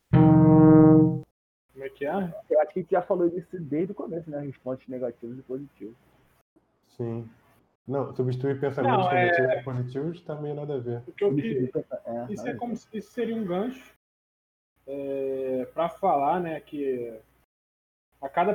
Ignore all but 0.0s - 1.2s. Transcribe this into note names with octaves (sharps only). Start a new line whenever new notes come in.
C3 D#3 F3